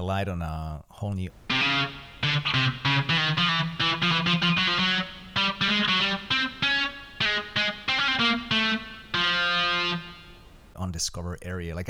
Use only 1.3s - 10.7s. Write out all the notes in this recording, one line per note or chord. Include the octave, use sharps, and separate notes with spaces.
C3
C#3
D3
C3
C#3
E3
D#3
F3
E3
E3
F3
E3
F3
F3
F#3
F3
F#3
G3
G3
G#3
F#3
G3
C4
C#4
A3
G#3
G#3
C4
C#4
C4
A#3
A3
F3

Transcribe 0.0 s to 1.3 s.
light on a whole new